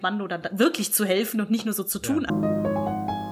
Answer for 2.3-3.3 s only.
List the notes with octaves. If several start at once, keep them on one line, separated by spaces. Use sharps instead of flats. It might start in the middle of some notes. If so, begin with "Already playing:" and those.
Already playing: G#1 G#2 F3
D#5
C#5
G#5
F#5
G#5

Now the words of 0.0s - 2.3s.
Mando dann wirklich zu helfen und nicht nur so zu tun, ja.